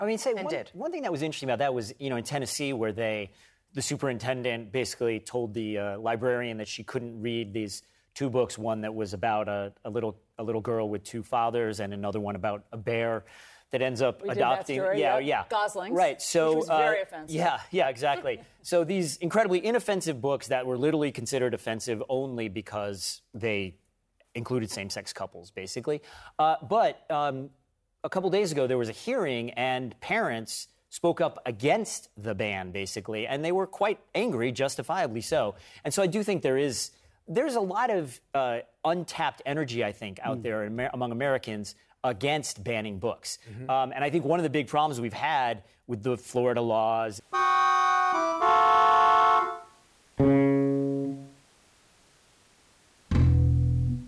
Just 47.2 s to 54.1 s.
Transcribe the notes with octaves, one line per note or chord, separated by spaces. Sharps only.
F#4 F#5 G5 D#6
E4 D6
F4 F#4 A4 F5
C#3
E1 B3